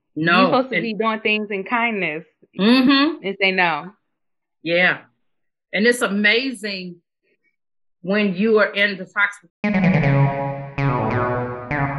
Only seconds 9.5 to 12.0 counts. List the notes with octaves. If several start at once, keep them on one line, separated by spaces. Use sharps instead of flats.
G#3
F#3
E3
D3
C#3
C#3
B2
A2
B2
D3
C#3